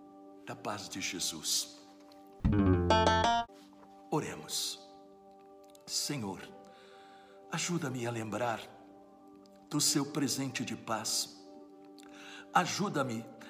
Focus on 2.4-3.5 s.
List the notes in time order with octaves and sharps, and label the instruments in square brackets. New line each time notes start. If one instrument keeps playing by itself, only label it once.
[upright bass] A2
G#2
G2
F#2
F2
[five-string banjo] A3
A3
A#3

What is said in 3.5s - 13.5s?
Oremos. Senhor, ajuda-me a lembrar do seu presente de paz. Ajuda-me